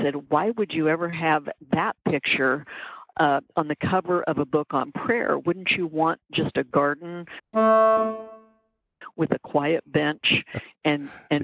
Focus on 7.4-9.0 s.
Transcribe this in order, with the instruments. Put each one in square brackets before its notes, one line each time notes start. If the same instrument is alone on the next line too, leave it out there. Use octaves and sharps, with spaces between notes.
[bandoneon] A3